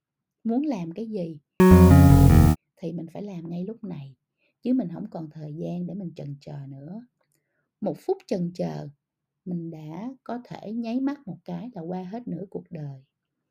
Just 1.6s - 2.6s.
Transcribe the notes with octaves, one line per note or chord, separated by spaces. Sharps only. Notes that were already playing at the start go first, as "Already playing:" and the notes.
Already playing: F#3
F2
C#3
F1
D#2